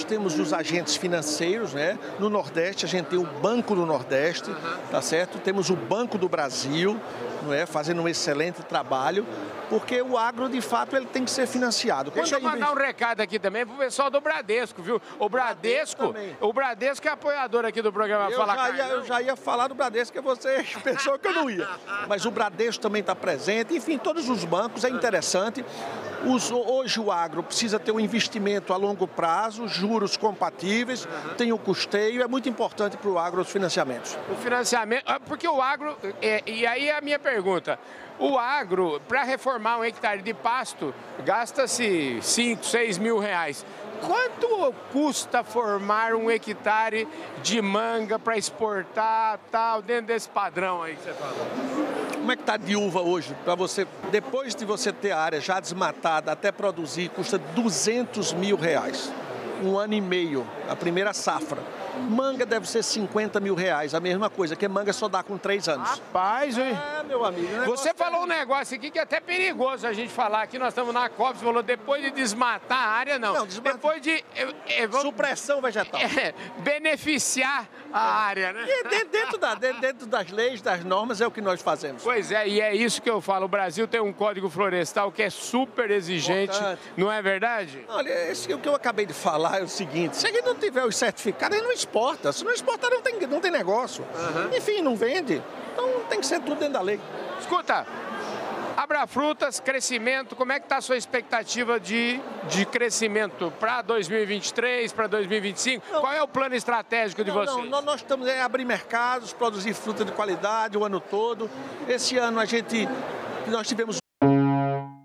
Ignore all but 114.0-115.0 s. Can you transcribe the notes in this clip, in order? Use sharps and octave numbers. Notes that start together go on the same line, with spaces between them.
C#3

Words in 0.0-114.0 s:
temos os agentes financeiros, né? No Nordeste a gente tem o Banco do Nordeste, uhum. tá certo? Temos o Banco do Brasil, não é? Fazendo um excelente trabalho porque o agro, de fato, ele tem que ser financiado. Quando Deixa eu mandar um recado aqui também pro pessoal do Bradesco, viu? O Bradesco, Bradesco o Bradesco é apoiador aqui do programa eu Fala já ia, Eu já ia falar do Bradesco, que você pensou que eu não ia. Mas o Bradesco também está presente, enfim, todos os bancos, é interessante. Os, hoje o agro precisa ter um investimento a longo prazo, juros compatíveis, uhum. tem o custeio, é muito importante para o agro os financiamentos. O financiamento, ah, porque o agro, é, e aí é a minha pergunta, o agro, para reformar um hectare de pasto, gasta-se 5, 6 mil reais. Quanto custa formar um hectare de manga para exportar, tal, dentro desse padrão aí que você falou? Como é que está de uva hoje? Para você, depois de você ter a área já desmatada até produzir, custa 200 mil reais. Um ano e meio, a primeira safra. Manga deve ser 50 mil reais, a mesma coisa, que manga só dá com três anos. Rapaz, hein? É, meu amigo. Você falou é... um negócio aqui que é até perigoso a gente falar aqui. Nós estamos na COP, você falou depois de desmatar a área, não. Não, desmatar. Depois de. Supressão vegetal. É, beneficiar a área, né? E dentro, da, dentro das leis, das normas, é o que nós fazemos. Pois é, e é isso que eu falo. O Brasil tem um código florestal que é super exigente, Importante. não é verdade? Olha, esse, o que eu acabei de falar é o seguinte: se ele não tiver os certificados, ele não exporta. Se não exportar, não tem, não tem negócio. Uhum. Enfim, não vende. Então tem que ser tudo dentro da lei. Escuta, Abra Frutas, crescimento, como é que está a sua expectativa de, de crescimento para 2023, para 2025? Não, Qual é o plano estratégico de não, vocês? Não, nós estamos em abrir mercados, produzir fruta de qualidade o ano todo. Esse ano a gente nós tivemos